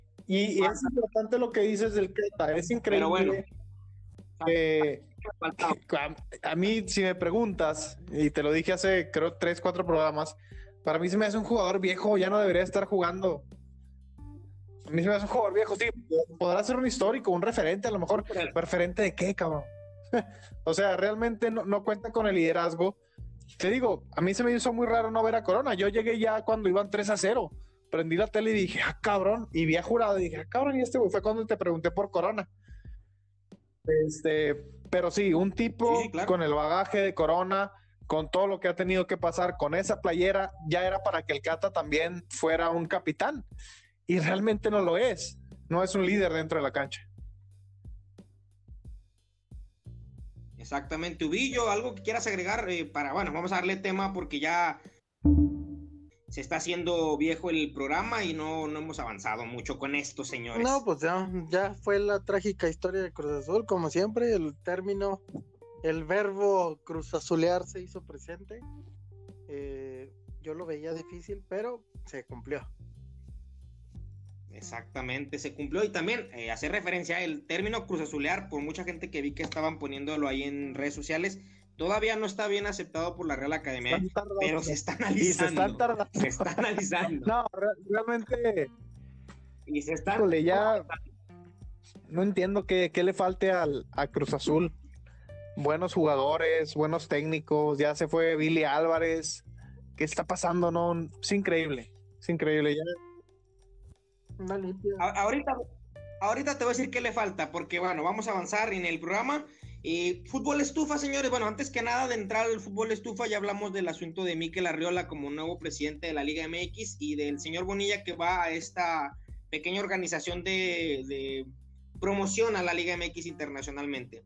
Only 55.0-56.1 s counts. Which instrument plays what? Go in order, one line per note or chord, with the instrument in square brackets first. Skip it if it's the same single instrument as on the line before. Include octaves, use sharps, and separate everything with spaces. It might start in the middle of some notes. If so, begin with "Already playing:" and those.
[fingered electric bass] D#2 D4
D4